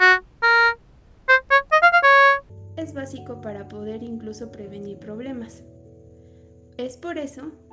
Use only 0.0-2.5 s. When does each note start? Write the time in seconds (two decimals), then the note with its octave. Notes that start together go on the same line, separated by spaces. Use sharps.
0.01 F#4
0.43 A#4
1.29 C5
1.51 C#5
1.72 D#5
1.83 F5
1.93 F5
2.03 C#5